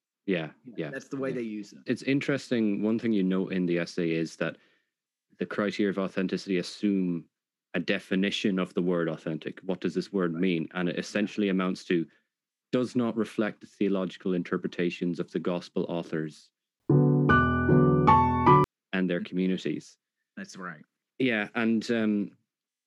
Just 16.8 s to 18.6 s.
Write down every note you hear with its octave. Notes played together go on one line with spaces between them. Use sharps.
D3 F#3 B3
E1 D6 F#6
E2 D3 F#3
E1 A5 C#6
D3 F#3 B5 D6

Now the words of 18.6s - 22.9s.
and their mm-hmm. communities. That's right yeah, and um,